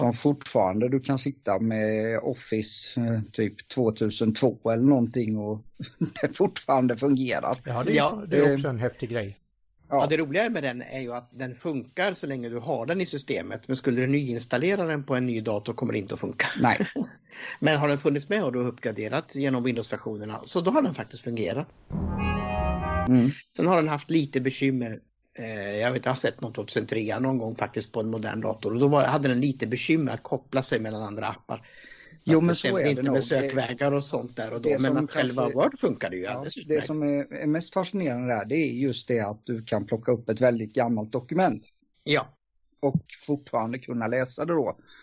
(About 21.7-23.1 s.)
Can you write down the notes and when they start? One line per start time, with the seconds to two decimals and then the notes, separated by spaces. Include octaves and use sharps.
21.90 D#1 E2 G3
22.03 F2 F3
22.18 G#4 C#5 G#5
22.35 F#3 D#5
22.58 C#2 F3
22.81 F2 D#4 G4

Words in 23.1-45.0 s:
Mm. Sen har den haft lite bekymmer. Eh, jag vet, jag har sett något 2003 någon gång faktiskt på en modern dator och då var, hade den lite bekymmer att koppla sig mellan andra appar. Jo men så är det inte nog. med sökvägar och sånt där och då. Men kanske, själva Word funkar det ju ja, Det som är, är, mest fascinerande där det är just det att du kan plocka upp ett väldigt gammalt dokument. Ja. Och fortfarande kunna läsa det då